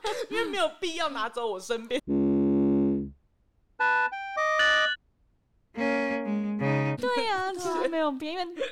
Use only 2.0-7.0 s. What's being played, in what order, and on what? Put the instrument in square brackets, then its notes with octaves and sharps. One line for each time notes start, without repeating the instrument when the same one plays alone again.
[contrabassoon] C#2
[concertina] B4 A5
G5
D#5 D6
[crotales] F#6 A6 F#7
[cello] A#3 C#4
G#3
C#3 D#4